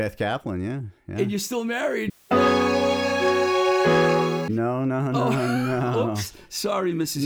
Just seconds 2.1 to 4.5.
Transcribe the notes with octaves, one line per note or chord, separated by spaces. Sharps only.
F#2 B3 G#4 C#5 G#5 D#6
F#4
E3 B3 G#4